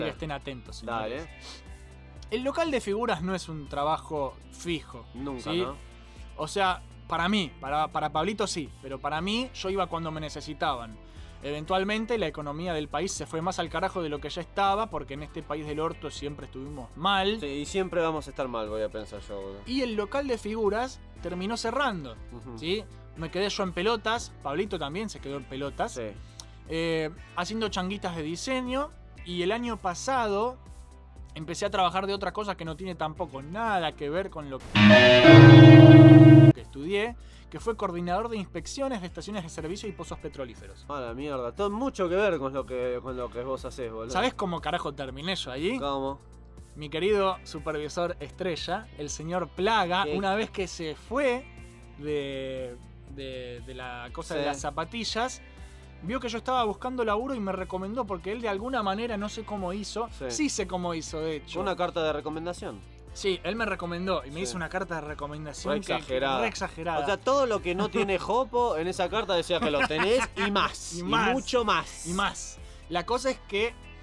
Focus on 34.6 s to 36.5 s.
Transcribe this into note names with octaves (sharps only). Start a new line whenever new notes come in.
G#2
F#4 D#5 A#5 A6
A#2 C#3 D#4 E4